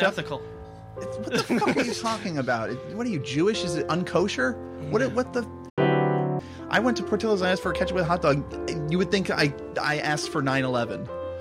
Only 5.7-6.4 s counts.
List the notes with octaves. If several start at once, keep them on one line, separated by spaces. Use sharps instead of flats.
D3 F#3 C4 E4 G4 B4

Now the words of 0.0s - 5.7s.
unethical. What the fuck are you talking about? What are you Jewish? Is it unkosher? What? What the?